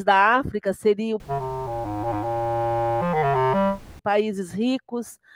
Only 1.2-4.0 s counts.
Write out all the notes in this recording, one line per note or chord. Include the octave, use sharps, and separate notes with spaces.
C#3
C3
A#2
G#2
A#2
G#2
A#2
F3
D#3
C#3
C3
G3